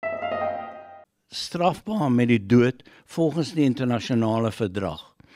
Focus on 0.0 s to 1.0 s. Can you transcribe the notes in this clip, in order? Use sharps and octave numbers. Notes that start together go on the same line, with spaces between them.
E5
D#5
F5
D#5
G5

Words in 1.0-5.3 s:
strafbaar met die dood volgens die internasionale verdrag